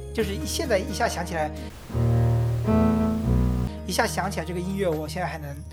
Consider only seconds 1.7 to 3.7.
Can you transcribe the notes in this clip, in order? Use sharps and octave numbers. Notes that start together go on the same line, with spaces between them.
D#2 A#2
E2 A3
B1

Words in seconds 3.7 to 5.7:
一下想起来这个音乐，我现在还能